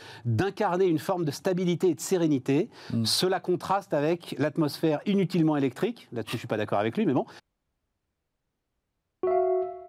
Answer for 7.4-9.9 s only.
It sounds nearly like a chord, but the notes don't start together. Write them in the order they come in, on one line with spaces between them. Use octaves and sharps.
F#4 E5 F5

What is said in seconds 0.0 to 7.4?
d'incarner une forme de stabilité et de sérénité. Mm. Cela contraste avec l'atmosphère inutilement électrique. Là-dessus, je suis pas d'accord avec lui, mais bon,